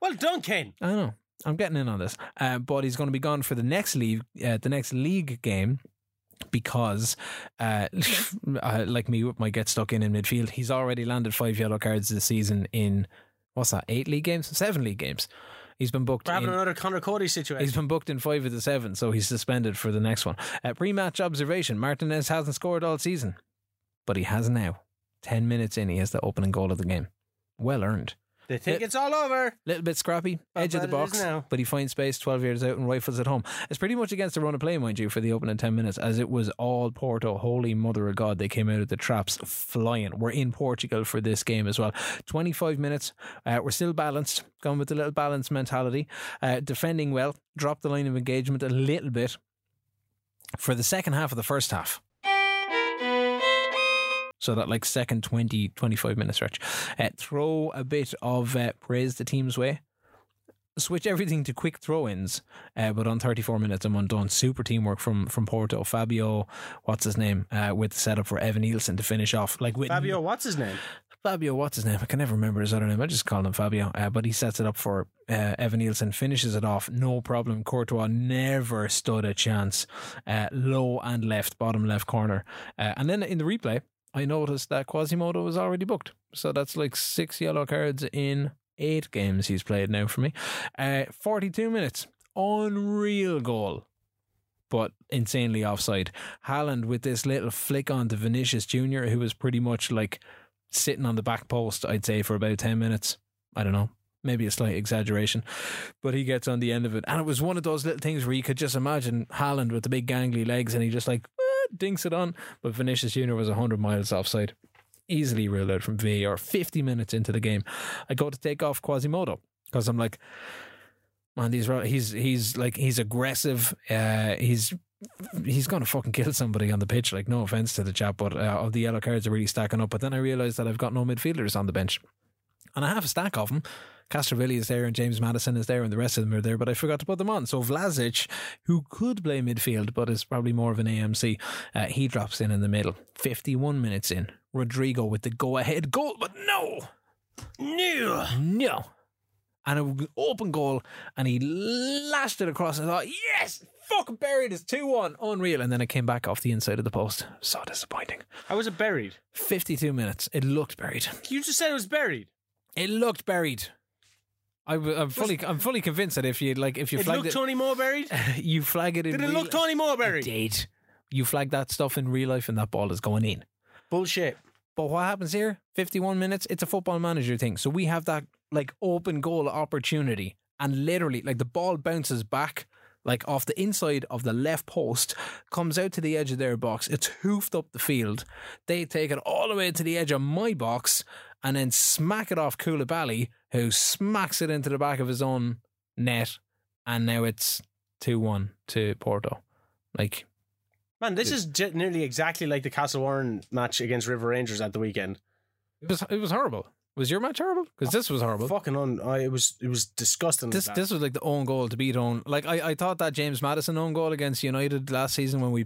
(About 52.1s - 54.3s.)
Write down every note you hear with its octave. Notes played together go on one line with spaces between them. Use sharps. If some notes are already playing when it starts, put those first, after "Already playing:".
G4 G5
E4 A#4
B3 B4
C5 E5
C5 D#6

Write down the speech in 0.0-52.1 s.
Well done, Ken. I know. I'm getting in on this, uh, but he's going to be gone for the next league, uh, the next league game, because, uh, uh, like me, with my get stuck in in midfield. He's already landed five yellow cards this season in what's that? Eight league games, seven league games. He's been booked. We're having in- another Conor Coady situation. He's been booked in five of the seven, so he's suspended for the next one. Uh, pre-match observation: Martinez hasn't scored all season, but he has now. Ten minutes in, he has the opening goal of the game. Well earned. They think it's all over. Little bit scrappy, edge of the it box, now. but he finds space 12 years out and rifles at home. It's pretty much against the run of play, mind you, for the opening 10 minutes, as it was all Porto. Holy mother of God, they came out of the traps flying. We're in Portugal for this game as well. 25 minutes, uh, we're still balanced, going with a little balanced mentality, uh, defending well, dropped the line of engagement a little bit for the second half of the first half.